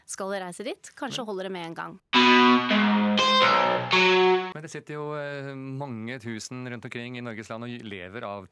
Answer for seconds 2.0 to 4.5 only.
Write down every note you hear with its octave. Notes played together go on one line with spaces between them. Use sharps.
B2
G#2
C5
B1
F#3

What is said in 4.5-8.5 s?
Men det sitter jo eh, mange tusen rundt omkring i Norges land og lever av